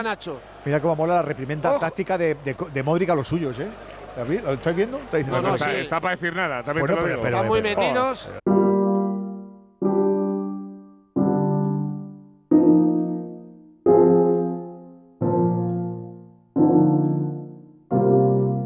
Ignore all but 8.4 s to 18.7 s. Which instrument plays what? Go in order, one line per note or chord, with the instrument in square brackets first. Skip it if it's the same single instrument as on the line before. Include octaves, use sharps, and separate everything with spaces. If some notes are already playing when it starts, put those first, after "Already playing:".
[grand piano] G3 A#3 F4
G3 D4 G4
D3 G3 D4
F3 A#3 D#4
F3 C4 F4 G#4
A#2 F3 A#3
D3 F3 A#3 D#4
C3 G3 A#3 F4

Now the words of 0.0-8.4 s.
Nacho. Mira cómo mola la reprimenda Ojo. táctica de, de, de Modric a los suyos, ¿eh? ¿Lo vi- ¿Lo estáis viendo? ¿Estáis diciendo No, no, que- está, sí. está para decir nada, también Bueno, te lo pero- digo. pero- Están muy metidos.